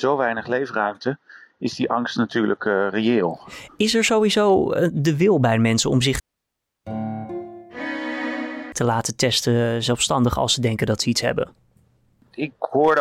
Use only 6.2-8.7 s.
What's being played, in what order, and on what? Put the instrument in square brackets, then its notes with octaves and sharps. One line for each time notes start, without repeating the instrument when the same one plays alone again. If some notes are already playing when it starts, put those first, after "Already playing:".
[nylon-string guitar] A2 D3
F4
[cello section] B3 C#4 D#4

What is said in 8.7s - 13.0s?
te laten testen zelfstandig als ze denken dat ze iets hebben? Ik hoorde